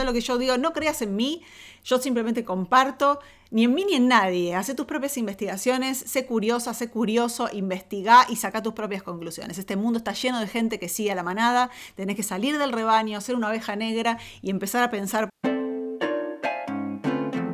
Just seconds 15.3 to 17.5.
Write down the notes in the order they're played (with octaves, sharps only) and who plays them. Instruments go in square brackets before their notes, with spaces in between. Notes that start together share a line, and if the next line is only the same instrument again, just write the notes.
[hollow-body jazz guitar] C4 A4 C5 D5 E5
D4 D#4 F4 A#4 C#5 D5
C5 D5 E5 F5 G#5 A5
G#2 C#4
D3 A3 C4 C#4 F4 B4
E2 F3 A3 C4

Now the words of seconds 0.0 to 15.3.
lo que yo digo, no creas en mí, yo simplemente comparto, ni en mí ni en nadie. Hace tus propias investigaciones, sé curiosa, sé curioso, investiga y saca tus propias conclusiones. Este mundo está lleno de gente que sigue a la manada, tenés que salir del rebaño, ser una oveja negra y empezar a pensar